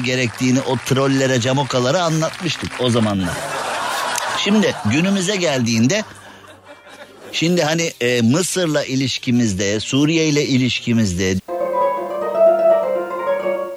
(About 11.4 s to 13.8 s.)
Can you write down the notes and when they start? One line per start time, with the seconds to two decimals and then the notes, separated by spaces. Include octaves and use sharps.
11.48 F4 C5
11.60 C#5
11.65 C5
11.73 G#4 B4
11.81 C#5
11.97 F4 C5
12.10 D5
12.21 A#4 D#5
12.35 E5
12.46 F4 F5
12.59 E5
12.70 A#4 D5
12.83 C5
12.95 F4
13.10 C5
13.19 A#4
13.27 C#5
13.40 D5
13.43 F4 C#5